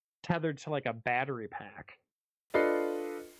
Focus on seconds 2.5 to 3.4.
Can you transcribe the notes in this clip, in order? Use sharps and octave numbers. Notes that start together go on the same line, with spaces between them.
D4 F4 A4 B4 D#5 C7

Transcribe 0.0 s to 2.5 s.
tethered to like a battery pack.